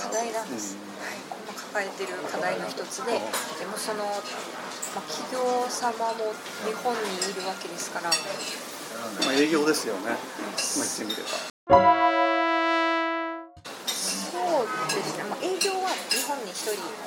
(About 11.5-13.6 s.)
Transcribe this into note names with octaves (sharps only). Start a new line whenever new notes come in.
E4 C#5 F5 B5